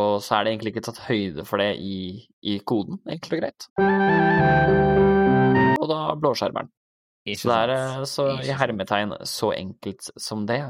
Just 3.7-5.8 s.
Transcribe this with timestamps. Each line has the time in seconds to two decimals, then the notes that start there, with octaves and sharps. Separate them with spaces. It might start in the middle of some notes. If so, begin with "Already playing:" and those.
3.78 G3 G5
3.89 A5
3.99 G5
4.07 E3 A5
4.19 G5
4.30 A5
4.37 D2 G5
4.67 G3 G5
4.96 G3
5.26 C3
5.55 A2 A#5